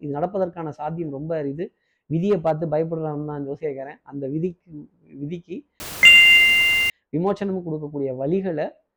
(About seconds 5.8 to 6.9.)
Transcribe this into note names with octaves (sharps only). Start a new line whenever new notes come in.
C7 F7